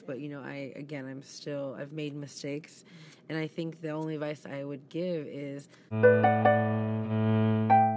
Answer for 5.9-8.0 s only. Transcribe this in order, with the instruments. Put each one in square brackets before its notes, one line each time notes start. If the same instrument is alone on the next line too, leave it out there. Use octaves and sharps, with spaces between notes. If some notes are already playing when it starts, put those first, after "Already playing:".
Already playing: [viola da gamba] A2
[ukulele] B4 D5
D5 F#5
D5 F#5
[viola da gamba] A2
[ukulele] E5 G5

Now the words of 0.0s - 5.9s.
but you know, I again, I'm still I've made mistakes, and I think the only advice I would give is,